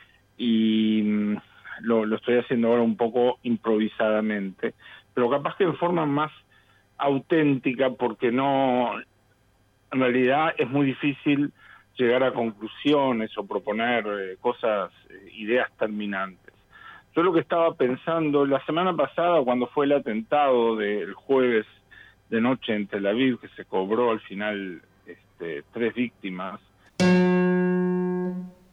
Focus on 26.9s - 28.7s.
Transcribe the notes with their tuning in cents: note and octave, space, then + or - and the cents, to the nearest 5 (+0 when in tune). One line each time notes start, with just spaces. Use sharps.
F#3 -40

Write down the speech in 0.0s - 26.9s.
Y mm, lo, lo, estoy haciendo ahora un poco improvisadamente, pero capaz que en forma más auténtica porque no, en realidad es muy difícil llegar a conclusiones o proponer eh, cosas, eh, ideas terminantes. Yo lo que estaba pensando, la semana pasada cuando fue el atentado del jueves de noche en Tel Aviv, que se cobró al final este, tres víctimas,